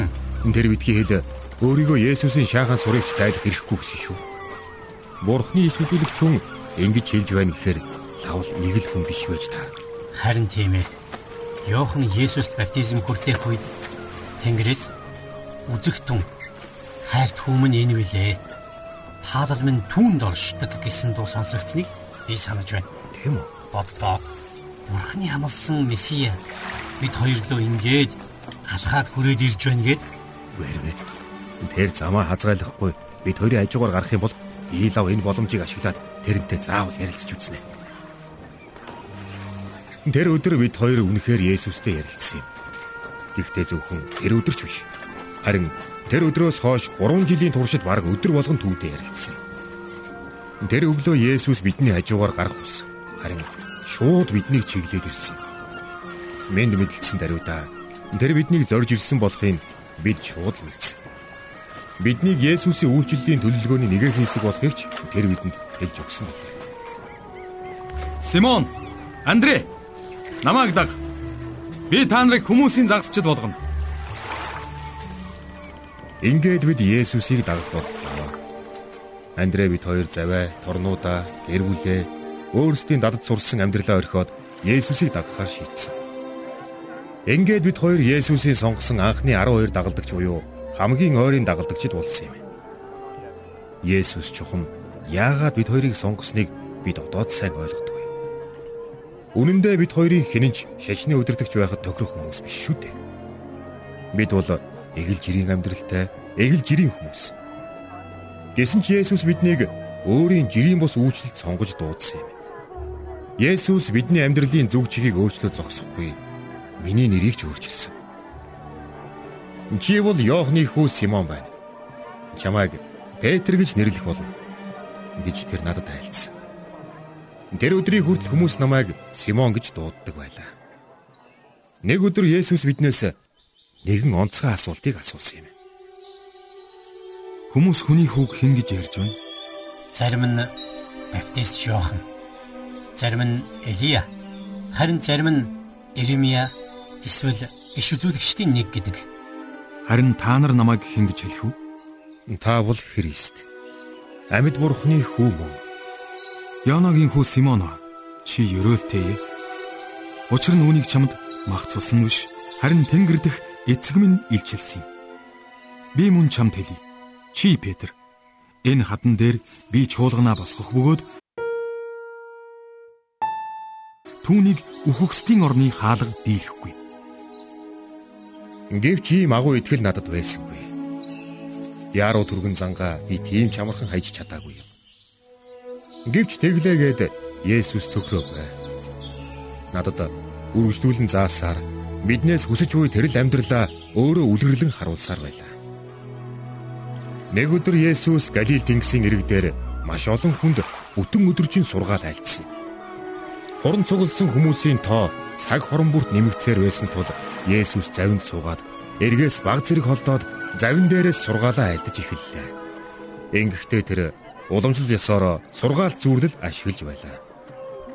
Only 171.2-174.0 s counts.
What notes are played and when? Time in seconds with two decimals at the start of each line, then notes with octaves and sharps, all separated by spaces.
171.38 A#4
173.22 A5